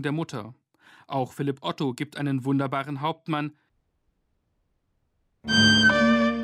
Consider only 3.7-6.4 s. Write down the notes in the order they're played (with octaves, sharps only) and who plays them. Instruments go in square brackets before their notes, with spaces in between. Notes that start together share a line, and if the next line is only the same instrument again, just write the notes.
[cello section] D2 G#2 [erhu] G6
[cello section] A#3 [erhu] D5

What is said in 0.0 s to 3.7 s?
der Mutter. Auch Philipp Otto gibt einen wunderbaren Hauptmann.